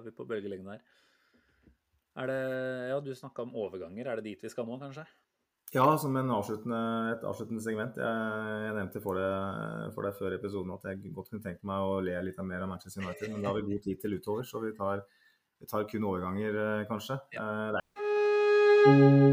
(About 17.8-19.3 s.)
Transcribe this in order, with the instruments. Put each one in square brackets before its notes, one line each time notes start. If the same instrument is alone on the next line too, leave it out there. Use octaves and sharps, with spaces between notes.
[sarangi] G#4
[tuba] C#3